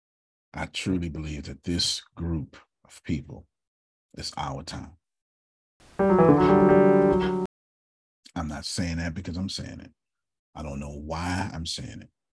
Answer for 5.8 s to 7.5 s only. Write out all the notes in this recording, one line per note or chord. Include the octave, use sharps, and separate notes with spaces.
G3
F#3
E3
D3
F#3
G3
F#3
G3
F#3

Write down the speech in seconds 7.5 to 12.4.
I'm not saying that because I'm saying it. I don't know why I'm saying it.